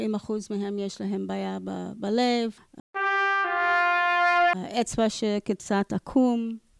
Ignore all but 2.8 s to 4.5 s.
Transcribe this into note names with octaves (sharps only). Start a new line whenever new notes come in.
G4
F4